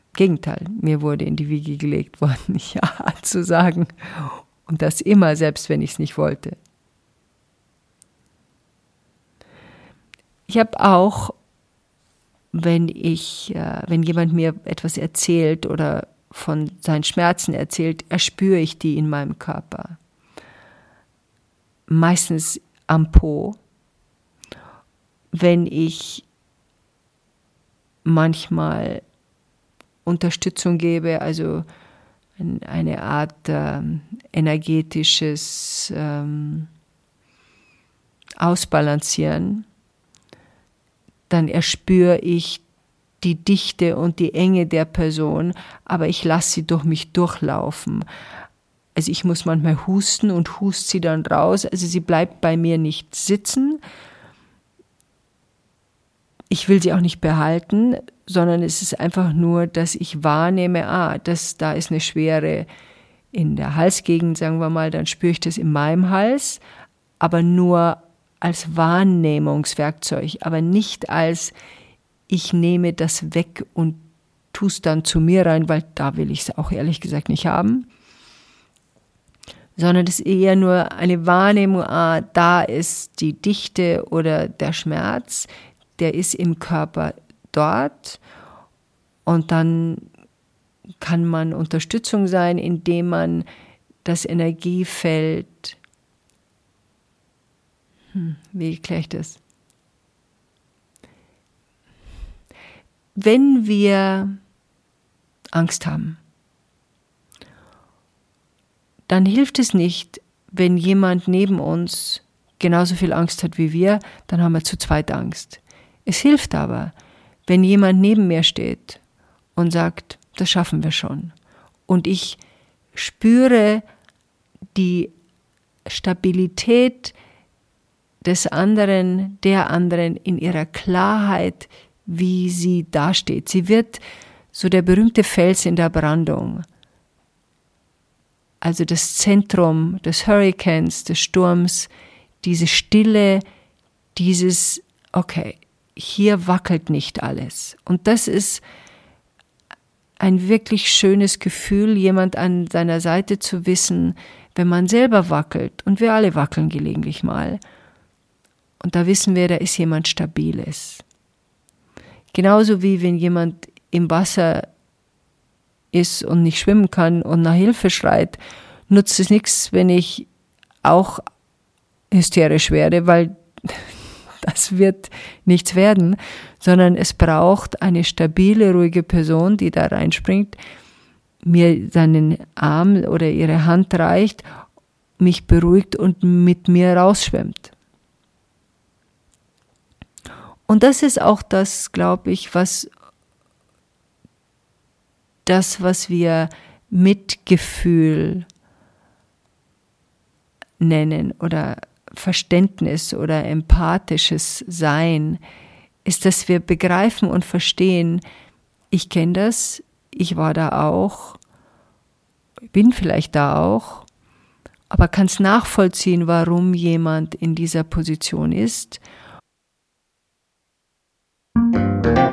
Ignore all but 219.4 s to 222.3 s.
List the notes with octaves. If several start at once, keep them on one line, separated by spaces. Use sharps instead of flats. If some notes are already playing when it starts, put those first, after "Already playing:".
A#3
G2 F3
D#2 A#2
C3 F3 G4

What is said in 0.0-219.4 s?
Gegenteil, mir wurde in die Wiege gelegt worden, ja zu sagen. Und das immer, selbst wenn ich es nicht wollte. Ich habe auch, wenn ich, äh, wenn jemand mir etwas erzählt oder von seinen Schmerzen erzählt, erspüre ich die in meinem Körper. Meistens am Po wenn ich manchmal Unterstützung gebe, also eine Art äh, energetisches ähm, Ausbalancieren, dann erspüre ich die Dichte und die Enge der Person, aber ich lasse sie durch mich durchlaufen. Also ich muss manchmal husten und hust sie dann raus. Also sie bleibt bei mir nicht sitzen, ich will sie auch nicht behalten, sondern es ist einfach nur, dass ich wahrnehme, ah, das, da ist eine Schwere in der Halsgegend, sagen wir mal, dann spüre ich das in meinem Hals, aber nur als Wahrnehmungswerkzeug, aber nicht als ich nehme das weg und tue es dann zu mir rein, weil da will ich es auch ehrlich gesagt nicht haben, sondern es ist eher nur eine Wahrnehmung, ah, da ist die Dichte oder der Schmerz, der ist im Körper dort und dann kann man Unterstützung sein, indem man das Energiefeld, hm, wie erkläre ich das? Wenn wir Angst haben, dann hilft es nicht, wenn jemand neben uns genauso viel Angst hat wie wir, dann haben wir zu zweit Angst. Es hilft aber, wenn jemand neben mir steht und sagt, das schaffen wir schon. Und ich spüre die Stabilität des anderen, der anderen in ihrer Klarheit, wie sie dasteht. Sie wird so der berühmte Fels in der Brandung, also das Zentrum des Hurrikans, des Sturms, diese Stille, dieses, okay, hier wackelt nicht alles. Und das ist ein wirklich schönes Gefühl, jemand an seiner Seite zu wissen, wenn man selber wackelt. Und wir alle wackeln gelegentlich mal. Und da wissen wir, da ist jemand Stabiles. Genauso wie wenn jemand im Wasser ist und nicht schwimmen kann und nach Hilfe schreit, nutzt es nichts, wenn ich auch hysterisch werde, weil das wird nichts werden, sondern es braucht eine stabile, ruhige Person, die da reinspringt, mir seinen Arm oder ihre Hand reicht, mich beruhigt und mit mir rausschwimmt. Und das ist auch das, glaube ich, was das, was wir Mitgefühl nennen oder Verständnis oder empathisches Sein, ist, dass wir begreifen und verstehen, ich kenne das, ich war da auch, bin vielleicht da auch, aber kann es nachvollziehen, warum jemand in dieser Position ist